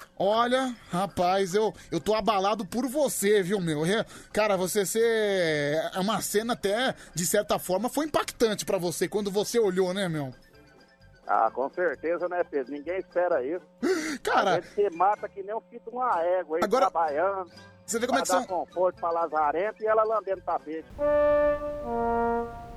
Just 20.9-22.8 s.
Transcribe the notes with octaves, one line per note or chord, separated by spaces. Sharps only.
D4
A#3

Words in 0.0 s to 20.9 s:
olha, rapaz, eu, eu tô abalado por você, viu, meu? É, Cara, você ser. É uma cena até, de certa forma, foi impactante pra você quando você olhou, né, meu? Ah, com certeza, né, Pedro? Ninguém espera isso. Cara- se mata que nem o filho de uma égua aí, Agora- trabalhando. Você vê como é que são- conforto pra lazarento e ela lambendo tapete.